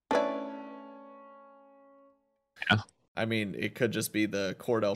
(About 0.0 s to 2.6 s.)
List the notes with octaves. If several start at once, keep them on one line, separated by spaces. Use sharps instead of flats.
A3 C#4 D4 E4 B4 D5